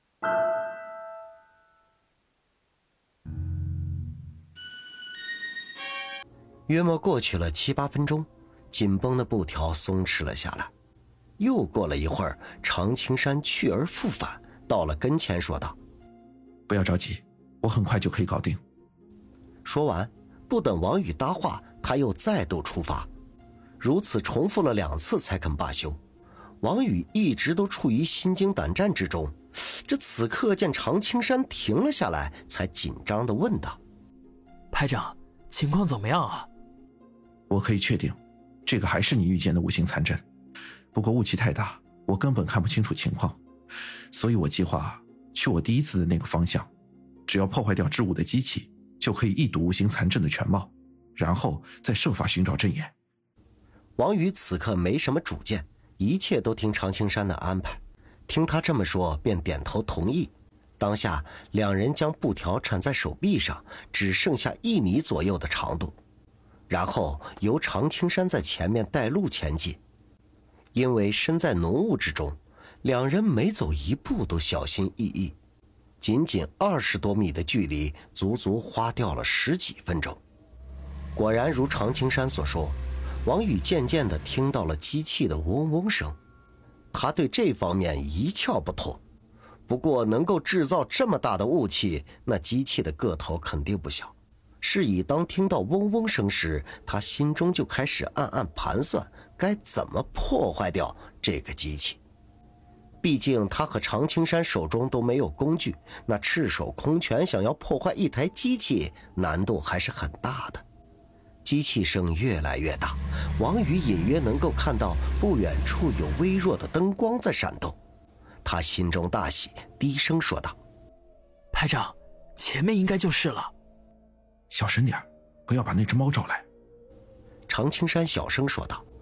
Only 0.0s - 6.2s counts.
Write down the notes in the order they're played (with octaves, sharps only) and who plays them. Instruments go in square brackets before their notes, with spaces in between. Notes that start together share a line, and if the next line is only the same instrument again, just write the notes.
[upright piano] E5 A5 D#6 E6 F#6 G6
[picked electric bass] F1 D#2
[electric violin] F#6
A#6
C#5 G5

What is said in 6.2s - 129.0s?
约莫过去了七八分钟，紧绷的布条松弛了下来。又过了一会儿，常青山去而复返，到了跟前，说道：“不要着急，我很快就可以搞定。”说完。不等王宇搭话，他又再度出发，如此重复了两次才肯罢休。王宇一直都处于心惊胆战之中，这此刻见常青山停了下来，才紧张的问道：“排长，情况怎么样啊？”我可以确定，这个还是你遇见的五行残阵，不过雾气太大，我根本看不清楚情况，所以我计划去我第一次的那个方向，只要破坏掉织物的机器。就可以一睹无形残阵的全貌，然后再设法寻找阵眼。王宇此刻没什么主见，一切都听常青山的安排。听他这么说，便点头同意。当下，两人将布条缠在手臂上，只剩下一米左右的长度，然后由常青山在前面带路前进。因为身在浓雾之中，两人每走一步都小心翼翼。仅仅二十多米的距离，足足花掉了十几分钟。果然如常青山所说，王宇渐渐地听到了机器的嗡嗡声。他对这方面一窍不通，不过能够制造这么大的雾气，那机器的个头肯定不小。是以当听到嗡嗡声时，他心中就开始暗暗盘算，该怎么破坏掉这个机器。毕竟他和常青山手中都没有工具，那赤手空拳想要破坏一台机器，难度还是很大的。机器声越来越大，王宇隐约能够看到不远处有微弱的灯光在闪动，他心中大喜，低声说道：“排长，前面应该就是了。小声点，不要把那只猫招来。”常青山小声说道。